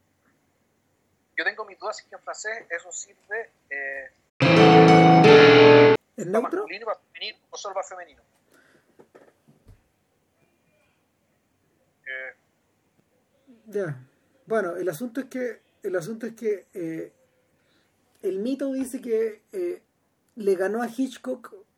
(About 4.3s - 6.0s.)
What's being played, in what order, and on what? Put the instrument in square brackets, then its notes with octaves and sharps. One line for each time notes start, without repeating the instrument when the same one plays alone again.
[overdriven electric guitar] C#3 E3 [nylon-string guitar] C5
[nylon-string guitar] A4 C5 F#5
F#5
[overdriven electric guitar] G#3 D4 [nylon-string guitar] C#4 A4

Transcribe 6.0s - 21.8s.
¿Es para neutro? masculino para femenino o solo para femenino Eh, Ya. Bueno, el asunto es que el asunto es que eh, el mito dice que eh, le ganó a Hitchcock